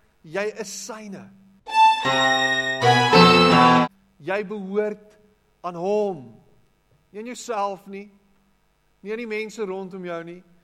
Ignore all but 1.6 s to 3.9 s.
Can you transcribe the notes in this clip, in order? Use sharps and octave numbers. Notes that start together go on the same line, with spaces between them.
A5
C3 A#6
B2 B3 A#4 G#5 B5
F2 B3 A4 C5 E6
E2 B2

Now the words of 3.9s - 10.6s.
Jy behoort aan hom. Nie aan jouself nie. Nie aan die mense rondom jou nie.